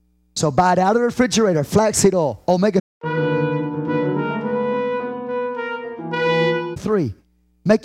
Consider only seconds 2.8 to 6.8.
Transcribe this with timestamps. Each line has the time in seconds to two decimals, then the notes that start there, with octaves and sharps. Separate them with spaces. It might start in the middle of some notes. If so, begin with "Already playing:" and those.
3.03 D#3 B4
3.17 D3
3.32 D#3
3.59 D3
3.74 D#3
3.87 D3 B4
4.02 F#3
4.15 G#3 A#4
4.30 A3
4.43 B3 B4
4.71 C4
5.00 B3
5.28 B4
5.56 A#4
5.84 A#3
5.98 E3
6.12 E3 B4
6.26 E3
6.40 F3